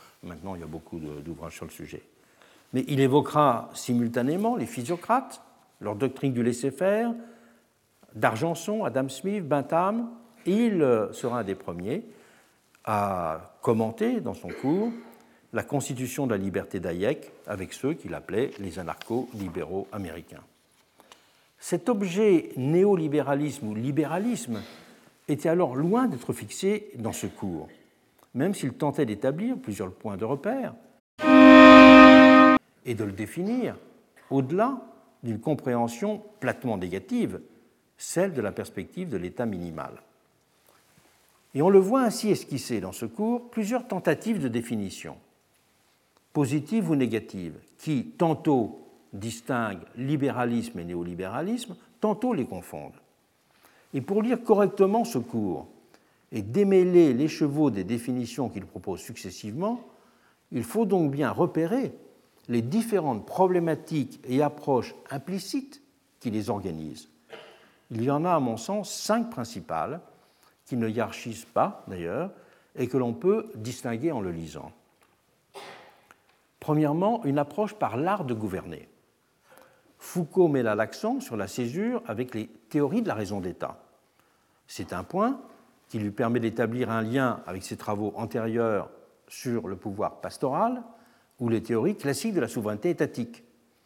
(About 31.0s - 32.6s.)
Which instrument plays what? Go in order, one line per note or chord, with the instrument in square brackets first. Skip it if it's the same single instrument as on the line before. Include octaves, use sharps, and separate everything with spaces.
[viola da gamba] C4 D#4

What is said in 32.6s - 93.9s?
et de le définir au-delà d'une compréhension platement négative celle de la perspective de l'état minimal. Et on le voit ainsi esquisser dans ce cours plusieurs tentatives de définition, positives ou négatives, qui tantôt distinguent libéralisme et néolibéralisme, tantôt les confondent. Et pour lire correctement ce cours et démêler les chevaux des définitions qu'il propose successivement, il faut donc bien repérer les différentes problématiques et approches implicites qui les organisent. Il y en a, à mon sens, cinq principales, qui ne hiérarchisent pas d'ailleurs, et que l'on peut distinguer en le lisant. Premièrement, une approche par l'art de gouverner. Foucault met là l'accent sur la césure avec les théories de la raison d'État. C'est un point qui lui permet d'établir un lien avec ses travaux antérieurs sur le pouvoir pastoral ou les théories classiques de la souveraineté étatique